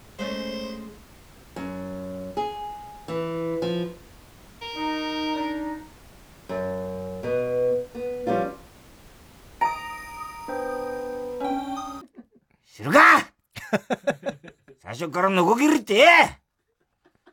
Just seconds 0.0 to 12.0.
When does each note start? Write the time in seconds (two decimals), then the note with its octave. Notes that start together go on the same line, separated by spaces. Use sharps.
0.19 G#3 A3 C#4 C5
1.56 F#2
2.37 G#4
3.08 E3
3.62 F3
4.62 A#4
4.76 D#4
5.35 D4 D#4
6.49 F#2
7.23 B2 B3
7.95 B3
8.27 F3 G3 C#4 F4
9.61 A#5 D#6 D7
10.48 B3 D4 C5 G5
11.40 C#4 D4 G5
11.77 D#6